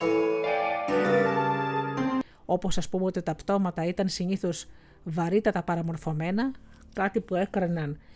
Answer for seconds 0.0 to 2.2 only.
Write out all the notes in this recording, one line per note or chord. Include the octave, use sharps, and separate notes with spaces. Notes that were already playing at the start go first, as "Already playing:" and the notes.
A2 E3 C#5 G#5
D5 F5 G5
G3 A3 B3 D4 D#4 F#4 B4
G2 C#3 A#4 A6
G#4 A#4 A5
C4 C6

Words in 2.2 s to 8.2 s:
όπως ας πούμε ότι τα πτώματα ήταν συνήθως βαρύτατα παραμορφωμένα, κάτι που έκραναν